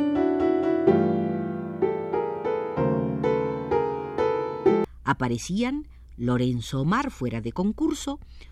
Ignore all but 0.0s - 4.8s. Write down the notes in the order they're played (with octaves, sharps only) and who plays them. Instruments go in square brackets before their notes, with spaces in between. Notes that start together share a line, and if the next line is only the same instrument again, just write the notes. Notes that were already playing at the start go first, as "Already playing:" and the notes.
Already playing: [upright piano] C#4 D4
E4 F#4
E4 F#4
E4 F#4
G2 E3 A3 F4 G4
G4 A4
G#4 A#4
A4 B4
D#2 C#3 F#3 A3 A#4 C5
A4 B4
G#4 A#4
A4 B4
F3 G#3 G4 A4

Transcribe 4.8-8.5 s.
aparecían Lorenzo Omar fuera de concurso,